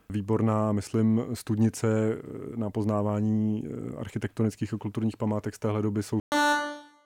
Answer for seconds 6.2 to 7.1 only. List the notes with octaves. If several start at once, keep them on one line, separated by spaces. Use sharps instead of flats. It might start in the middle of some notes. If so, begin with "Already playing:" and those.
D4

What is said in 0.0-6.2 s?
Výborná, myslím, studnice eh, na poznávání eh, architektonických a kulturních památek z téhle doby jsou